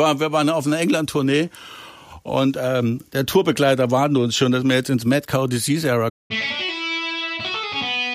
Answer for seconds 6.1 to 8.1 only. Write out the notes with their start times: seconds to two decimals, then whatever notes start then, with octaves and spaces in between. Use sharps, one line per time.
6.32 A3
6.41 C#4
6.51 D4
6.60 F#4
6.69 E4
7.40 E4
7.45 F#4
7.54 A4
7.63 G#4
7.72 C#4
7.82 B3